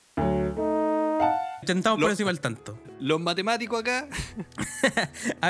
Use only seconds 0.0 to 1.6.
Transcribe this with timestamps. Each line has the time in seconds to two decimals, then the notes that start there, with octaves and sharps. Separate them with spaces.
0.17 D2 F#3
0.57 A3 D#4
1.20 F5 F#5 A5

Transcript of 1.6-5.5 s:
tentamos por Lo- encima el tanto. Los matemáticos acá, A